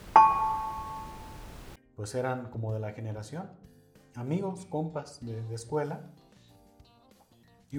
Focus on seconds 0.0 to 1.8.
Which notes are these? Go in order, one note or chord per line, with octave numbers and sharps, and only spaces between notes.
A5 C#6